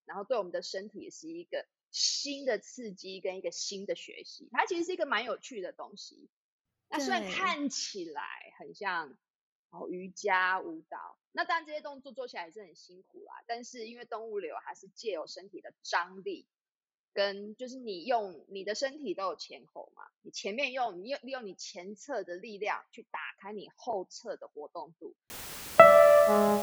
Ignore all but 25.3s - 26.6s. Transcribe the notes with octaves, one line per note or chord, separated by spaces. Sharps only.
D5 E5
G#3